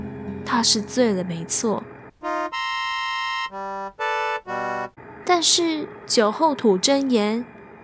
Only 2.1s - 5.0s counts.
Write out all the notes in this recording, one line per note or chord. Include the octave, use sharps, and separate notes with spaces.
D#4 F4
A#5 C6 E6
G3
A4 B4 D5 A5
B2 G3 F#4